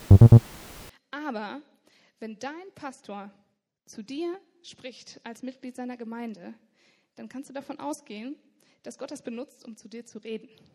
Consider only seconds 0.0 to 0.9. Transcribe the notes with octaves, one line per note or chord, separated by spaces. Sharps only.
G2
A#2
A#2